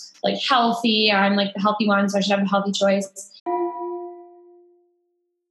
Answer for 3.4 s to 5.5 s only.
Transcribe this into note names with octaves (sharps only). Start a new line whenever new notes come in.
F4 F5 G#5